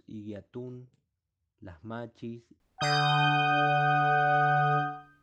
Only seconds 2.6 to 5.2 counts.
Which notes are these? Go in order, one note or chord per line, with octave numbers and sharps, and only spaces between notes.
D3 F#5 D#6 G6